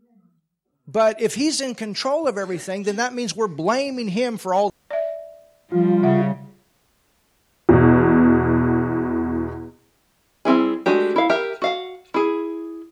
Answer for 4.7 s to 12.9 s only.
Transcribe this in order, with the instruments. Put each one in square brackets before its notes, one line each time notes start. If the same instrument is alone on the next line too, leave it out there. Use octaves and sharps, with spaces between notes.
[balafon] D5 E5
[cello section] F3 [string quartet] G3 [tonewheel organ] F4
[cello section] C#3 [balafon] E5 F#5
[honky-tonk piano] E2 B2
[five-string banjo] G3 C4 E4 G#4
G#3 A3 D4 F#4 G4
E4 F5
G4 A#4 E5
F#4 F5 F#5
E4 G#4